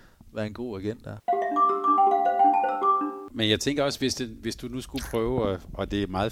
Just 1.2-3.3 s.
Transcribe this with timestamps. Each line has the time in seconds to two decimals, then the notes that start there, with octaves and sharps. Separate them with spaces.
1.28 G4 F5
1.42 E5
1.51 D4 D6
1.69 G4 E6
1.84 D4 D6
1.98 G5
2.07 G4 F5
2.25 C5 F5
2.39 D4 G5
2.54 A5
2.64 C5
2.69 E6
2.82 G4 D6
3.01 D4